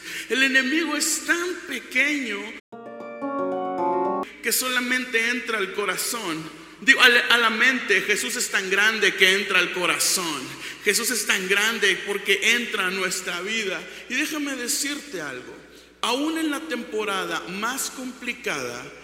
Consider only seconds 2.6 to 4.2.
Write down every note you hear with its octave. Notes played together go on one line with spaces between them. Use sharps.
A#3
D5
D6
C#4
F#3
F#5
E5
F3
F#4
G3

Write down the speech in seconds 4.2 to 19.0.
que solamente entra al corazón Digo, a la mente, Jesús es tan grande que entra al corazón. Jesús es tan grande porque entra a nuestra vida. Y déjame decirte algo, aún en la temporada más complicada,